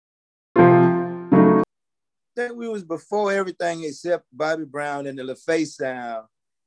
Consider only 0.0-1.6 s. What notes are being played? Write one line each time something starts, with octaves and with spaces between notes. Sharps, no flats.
C3 F3 C4 F4
C#3 F#3 A3 D#4